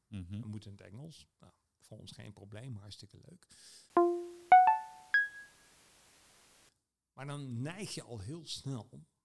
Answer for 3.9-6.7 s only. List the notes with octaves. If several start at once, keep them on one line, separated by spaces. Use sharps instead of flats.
F4
F#5
A5
G#6